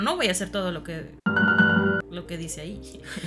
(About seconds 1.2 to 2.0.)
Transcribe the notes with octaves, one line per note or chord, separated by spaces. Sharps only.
G2 F6
F#6
G2
F6
G2 F#6
F6
G3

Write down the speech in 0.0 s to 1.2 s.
no voy a hacer todo lo que,